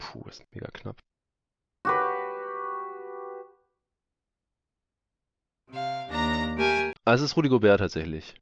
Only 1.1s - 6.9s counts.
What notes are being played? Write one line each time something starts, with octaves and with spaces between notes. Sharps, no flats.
F#4 G4 B4
C3 F5
D#2 D4 A#5 A#6
A3 G4 A#4 G#5 A5